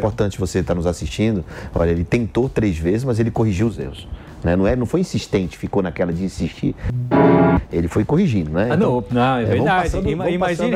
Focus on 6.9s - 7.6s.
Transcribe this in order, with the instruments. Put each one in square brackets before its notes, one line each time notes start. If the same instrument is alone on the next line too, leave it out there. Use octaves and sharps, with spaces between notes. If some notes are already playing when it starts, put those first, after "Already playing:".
Already playing: [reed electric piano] B2
[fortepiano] F2 C#3 E3 G3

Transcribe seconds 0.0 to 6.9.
importante você estar nos assistindo. Olha, ele tentou três vezes, mas ele corrigiu os erros. Né? Não, é, não foi insistente, ficou naquela de insistir.